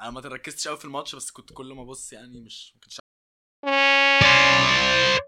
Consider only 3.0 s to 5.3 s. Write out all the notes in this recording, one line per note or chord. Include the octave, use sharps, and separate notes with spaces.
C#4
C5 D5